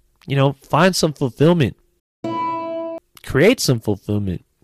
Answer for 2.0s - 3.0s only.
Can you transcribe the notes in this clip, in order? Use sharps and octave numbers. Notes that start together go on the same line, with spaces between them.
E4